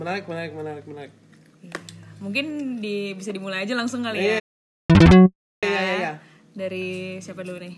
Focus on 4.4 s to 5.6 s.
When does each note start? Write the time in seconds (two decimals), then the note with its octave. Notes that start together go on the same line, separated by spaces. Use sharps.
4.90 E3
4.95 G2
5.00 E3
5.06 E2
5.11 F#3